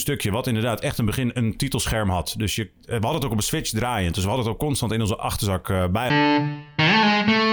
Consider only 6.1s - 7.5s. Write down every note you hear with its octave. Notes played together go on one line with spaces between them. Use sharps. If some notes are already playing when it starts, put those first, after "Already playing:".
Already playing: D3
D#3
A3
G#3
A3